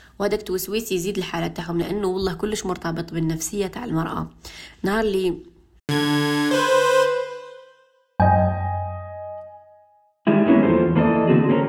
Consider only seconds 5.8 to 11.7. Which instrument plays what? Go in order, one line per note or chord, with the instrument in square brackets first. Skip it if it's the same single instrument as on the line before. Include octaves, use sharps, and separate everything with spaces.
[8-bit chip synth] D3 G#6
B4 C5
[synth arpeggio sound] F#2 G5 [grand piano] D#5 G#5
[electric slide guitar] D#3 G3 G#3 E4
G#3 A#3 B3 C#4 E4
E2 F3 F#3 G#4 A4 C5
E3 A#3 A4 D5 D#5
D3 C4 F#4 G#4
A#3 C4 C#4 F#4 A#4